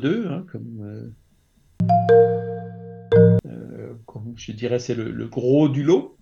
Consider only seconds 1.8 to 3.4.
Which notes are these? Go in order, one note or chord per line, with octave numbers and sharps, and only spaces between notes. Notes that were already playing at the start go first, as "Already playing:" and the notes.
Already playing: A2 F3
F5
A#4
A2 F3 A#4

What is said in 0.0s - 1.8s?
deux, hein, comme,